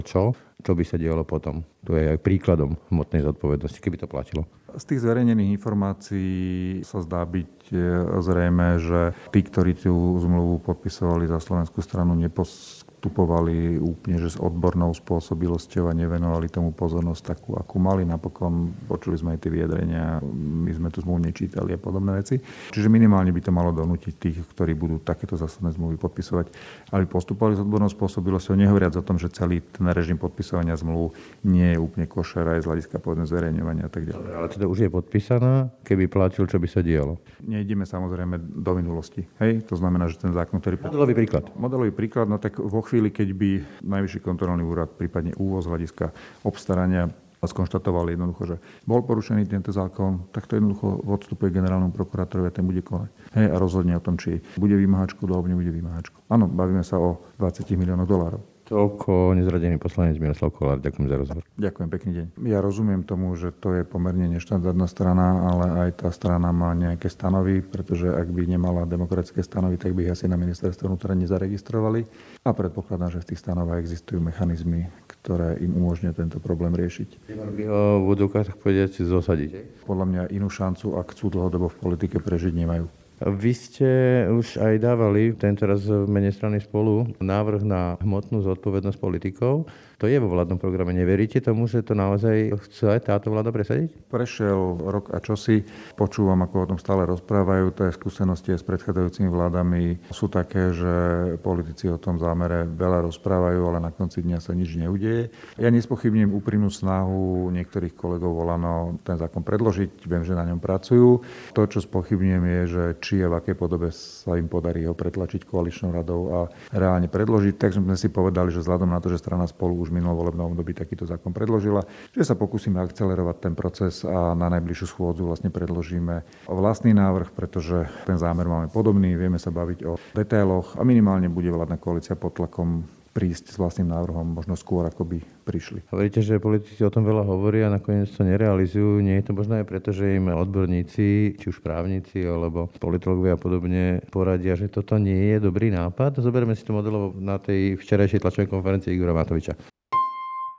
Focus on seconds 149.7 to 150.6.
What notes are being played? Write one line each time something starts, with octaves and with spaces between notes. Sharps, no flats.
C6